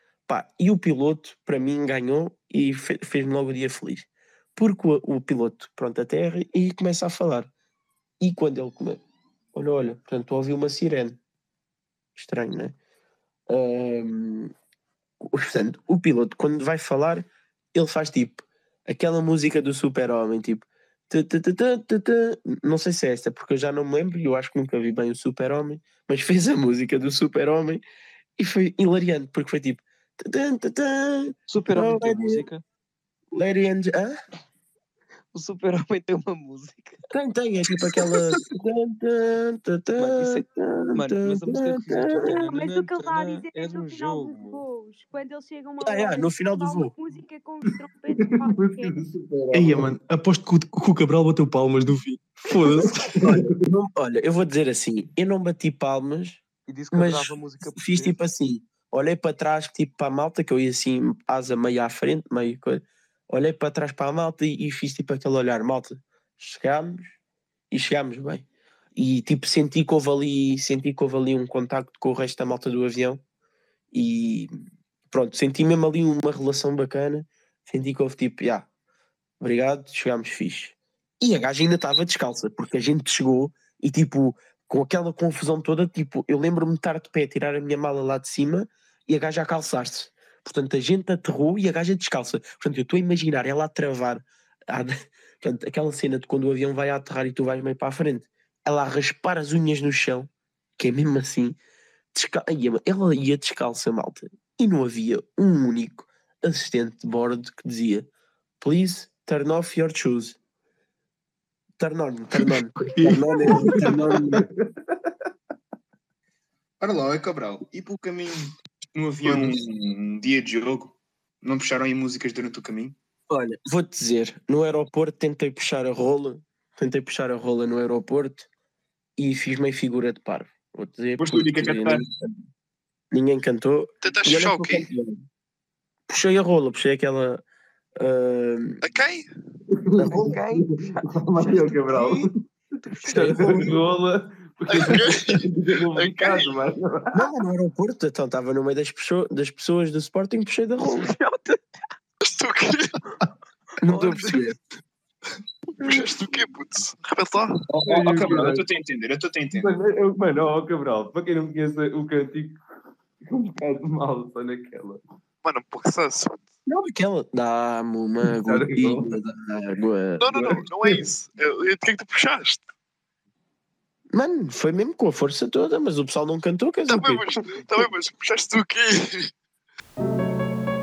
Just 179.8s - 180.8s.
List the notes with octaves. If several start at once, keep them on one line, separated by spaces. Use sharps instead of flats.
C3 F#3 A3 D#5
C#5
C#5
C#5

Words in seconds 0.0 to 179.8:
Pá, e o piloto, para mim, ganhou e fe- fez-me logo o dia feliz. Porque o, o piloto, pronto, aterra e começa a falar. E quando ele come... Olha, olha, portanto, ouvi uma sirene. Estranho, não é? Ahm, portanto, o piloto, quando vai falar, ele faz tipo aquela música do super-homem, tipo não sei se é esta, porque eu já não me lembro e eu acho que nunca vi bem o super-homem, mas fez a música do super-homem e foi hilariante, porque foi tipo Super-Homem tem música. Lady and... Hã? O Super-Homem tem uma música. Tem, tem, é tipo aquela. Mano, isso é- Mano, mas a música que mas o que ele está a dizer é é no final dos voos. Quando eles chegam a Ah, é, no final do voo. música com os trompetes qualquer. Aí, mano, aposto que o, que o Cabral bateu palmas no fim. Foda-se. Olha, eu não- olha, eu vou dizer assim: eu não bati palmas, E disse que mas fiz tipo assim: olhei para trás, tipo para a malta, que eu ia assim, asa meio à frente, meio coisa. Olhei para trás para a malta e, e fiz tipo aquele olhar: malta, chegámos e chegámos bem. E tipo, senti que houve ali, senti que houve ali um contacto com o resto da malta do avião e pronto, senti mesmo ali uma relação bacana. Senti que houve tipo, já, obrigado, chegámos fixe. E a gaja ainda estava descalça, porque a gente chegou e tipo, com aquela confusão toda, tipo, eu lembro-me de estar de pé tirar a minha mala lá de cima e a gaja a calçar-se. Portanto, a gente aterrou e a gaja descalça. Portanto, eu estou a imaginar ela a travar. a- portanto, aquela cena de quando o avião vai a aterrar e tu vais meio para a frente, ela a raspar as unhas no chão, que é mesmo assim. descal- Ela ia descalça, malta. E não havia um único assistente de bordo que dizia: Please turn off your shoes. Turn on, turn on. turn on, turn on. Ora lá, é Cabral. E pelo caminho, no avião, um dia de jogo, não puxaram aí músicas durante o caminho? Olha, vou-te dizer, no aeroporto tentei puxar a rola, tentei puxar a rola no aeroporto e fiz meio figura de parvo. Dizer, único a porque cantar. Ninguém cantou. Tentaste puxar o quê? Puxei a rola, puxei aquela. ah, A quem? a rola. Puxei a rola. Porque em casa, mano. Não, mas no aeroporto, então estava no meio das, pessoas das pessoas do Sporting, puxei da rola. Puxaste o quê? Não estou a perceber. Puxaste o quê, putz? Repete lá. Oh, oh, oh, Cabral, eu estou a entender, eu estou a entender. Mano, eu- Mano, ó Cabral, para quem não conhece o cantigo, fica um bocado mal só naquela. Mano, um pouco sus. Não, aquela. Dá-me uma Era gotinha de água. Não, não, não, não é isso. Eu, eu, de que é que tu puxaste? Mano, foi mesmo com a força toda, mas o pessoal não cantou, quer dizer Tá quê? bem, mas, bem, mas puxaste o quê?